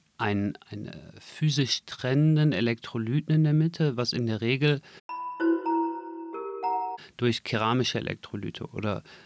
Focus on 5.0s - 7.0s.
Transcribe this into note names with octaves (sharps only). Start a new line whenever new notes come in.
B5
E4 F#4 B4 C5
A#5
G4 A#4
F#5 A#5